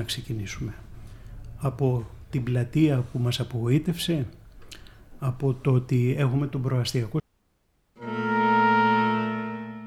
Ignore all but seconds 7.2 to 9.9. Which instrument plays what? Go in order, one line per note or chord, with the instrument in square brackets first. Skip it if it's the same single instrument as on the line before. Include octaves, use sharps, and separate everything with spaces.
[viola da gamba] A#2 A3 [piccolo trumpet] A#4